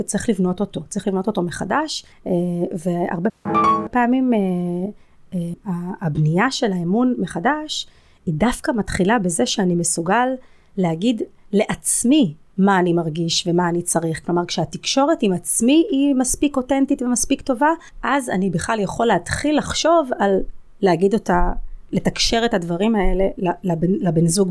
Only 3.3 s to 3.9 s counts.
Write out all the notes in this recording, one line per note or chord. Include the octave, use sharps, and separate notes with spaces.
G#2 E3 A3
D6
C#6